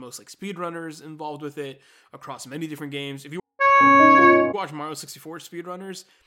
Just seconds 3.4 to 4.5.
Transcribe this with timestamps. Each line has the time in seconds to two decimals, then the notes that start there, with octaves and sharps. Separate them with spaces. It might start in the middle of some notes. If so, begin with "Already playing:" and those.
3.61 C#5
3.80 C#4
3.99 D#4
4.18 F4